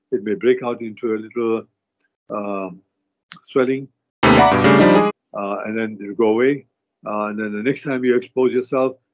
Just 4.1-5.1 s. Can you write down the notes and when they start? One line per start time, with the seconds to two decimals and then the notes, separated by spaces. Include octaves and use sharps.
4.23 D#2 C3 A3 B3 C#4
4.37 D5 E5 F#5 A#5 B5 D6
4.51 G2 B2
4.64 C#3 G3 A3 D4
4.79 F3 G3 D4 D#4
4.95 G#3 G#4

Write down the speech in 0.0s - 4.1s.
It may break out into a little um, swelling,